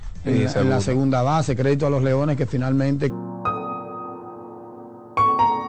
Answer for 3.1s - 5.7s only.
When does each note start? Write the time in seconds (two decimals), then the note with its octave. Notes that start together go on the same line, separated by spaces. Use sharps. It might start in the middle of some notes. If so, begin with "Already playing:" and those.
Already playing: A#2 F#3 C4
3.45 D#6
5.17 C#6
5.39 A#5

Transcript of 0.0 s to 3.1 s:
en, la, en la seguro. segunda base. Crédito a los Leones que finalmente,